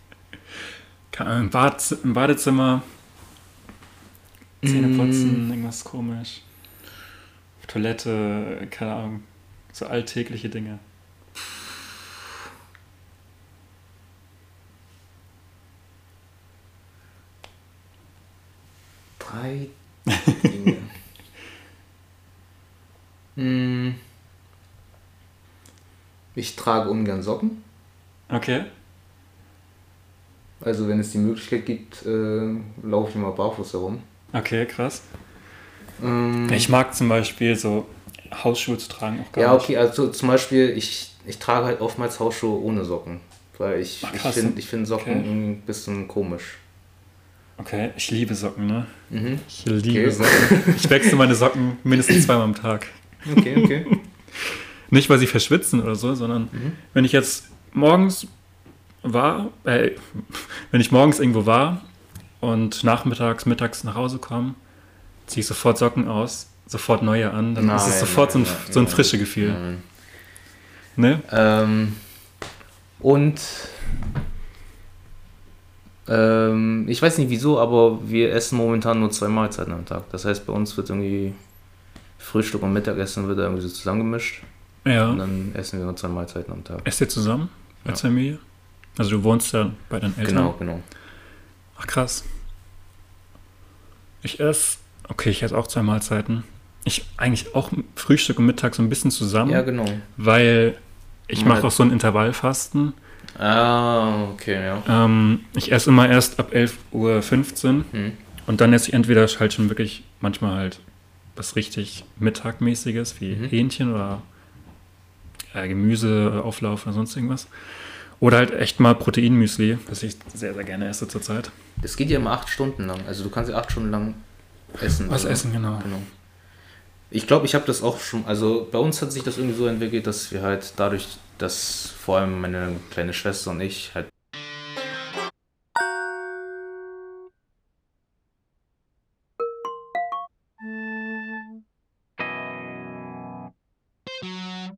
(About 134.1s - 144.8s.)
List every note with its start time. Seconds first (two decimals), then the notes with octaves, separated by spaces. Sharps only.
134.34 D3
134.76 C4
134.93 D#3
135.13 F2 E4 G4
135.76 F#4 F5 A#5 F#6 G6
139.40 A#4
139.65 C6
139.95 F5
140.12 C#6
140.61 A3 A5
142.19 F#2 B2 E3 E4 D#5
144.07 C5
144.23 F#3